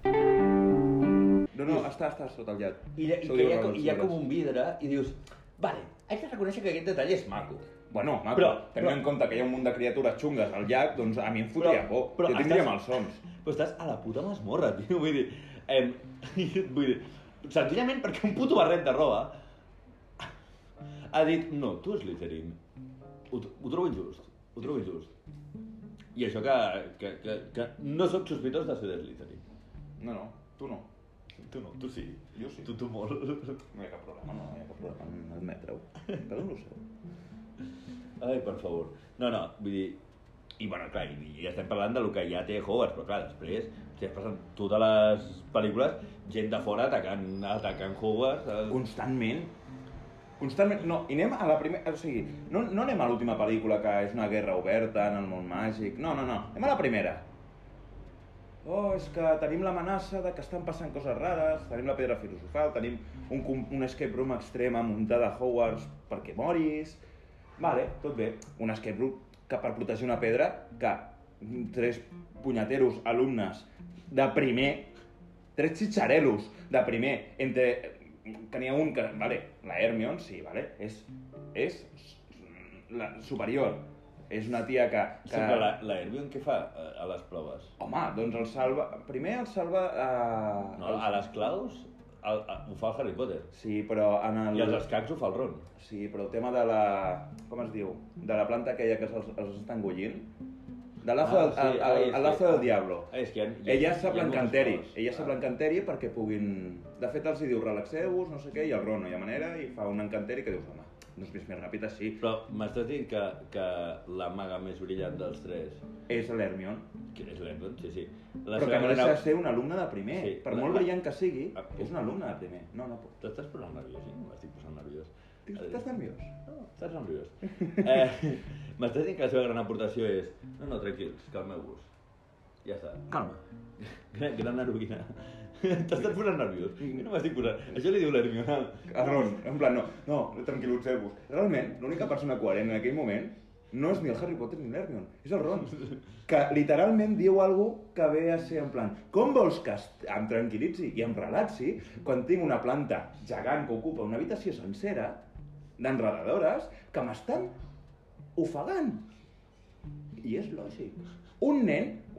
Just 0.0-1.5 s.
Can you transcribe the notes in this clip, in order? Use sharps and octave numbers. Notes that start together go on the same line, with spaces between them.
C#3 G4
A4
G4
G3 D4
C#3
G3 D4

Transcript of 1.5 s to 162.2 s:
No, no, està, està sota el llac. I, i ho que hi ha, com- hi ha com un vidre i dius, vale, haig de reconèixer que aquest detall és maco. Bueno, maco, Però- tenint però- en compte que hi ha un munt de criatures xungues al llac, doncs a mi em fotria por. jo tindria malsons. Però estàs a la puta masmorra, tio, vull dir... Em, vull dir, senzillament perquè un puto barret de roba ha dit, no, tu Slytherin, ho, ho trobo injust, ho trobo injust. I això que, que, que, que no sóc sospitós de ser de Slytherin. No, no, tu no. Tu no, tu sí. Jo sí. Tu, tu molt. No hi ha cap problema, no, no hi ha cap problema en admetre-ho. Cada un ho seu. Ai, per favor. No, no, vull dir... I, bueno, clar, i, i estem parlant del que ja té Hogwarts, però clar, després estem passant totes les pel·lícules, gent de fora atacant, atacant Hogwarts. eh, Constantment. Constantment. No, i anem a la primera... O sigui, no, no anem a l'última pel·lícula que és una guerra oberta en el món màgic. No, no, no. Anem a la primera. Oh, és que tenim l'amenaça de que estan passant coses rares, tenim la pedra filosofal, tenim un, un escape room extrema muntada a Hogwarts perquè moris... Vale, tot bé. Un escape room que per protegir una pedra que tres punyeteros alumnes de primer, tres xitxarelos de primer, entre ha un que, vale, la Hermione, sí, vale, és, és la superior. És una tia que... que... Sí, la, la Hermione què fa a, a les proves? Home, doncs el salva... Primer el salva... Uh, No, a les claus el, a, ho fa el Harry Potter. Sí, però en el... I als escacs ho fa el Ron. Sí, però el tema de la... Com es diu? De la planta aquella que els, els està engullint. De l'azo Ah, sí, el lazo que- del diablo. Ah, és que ha- Ella sap l'encanteri. Ella sap Ah. l'encanteri perquè puguin... De fet, els hi diu relaxeu-vos, no sé què, i el Ron no hi ha manera, i fa un encanteri que dius, home, no és més, més ràpid així. Però m'estàs dient que, que la maga més brillant dels tres, És l'Hermione. que és l'Hermione, sí, sí. La Però que no deixa de ser un alumne de primer. Sí, per molt la- brillant que sigui, Ah, és un alumne de primer. No, no puc. T'estàs posant nerviós, sí? M'estic posant nerviós. Estàs nerviós? No, estàs nerviós. Eh, M'estàs dient que la seva gran aportació és no, no, tranquils, calmeu-vos. Ja està. Calma. Gran, gran heroïna. T'estàs posant nerviós. Jo no m'estic posant... Això li diu l'Hermione. A Ron, en plan, no, no, tranquil·litzeu-vos. Realment, l'única persona coherent en aquell moment no és ni el Harry Potter ni l'Hermione, és el Ron. Que literalment diu algo que ve a ser en plan, com vols que em tranquil·litzi i em relaxi quan tinc una planta gegant que ocupa una habitació sencera d'enredadores que m'estan ofegant? I és lògic. Un nen,